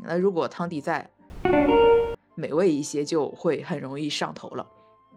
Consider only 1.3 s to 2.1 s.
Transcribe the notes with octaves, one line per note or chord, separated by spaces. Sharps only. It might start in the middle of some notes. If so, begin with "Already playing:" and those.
F#4
D4
C#4
A#4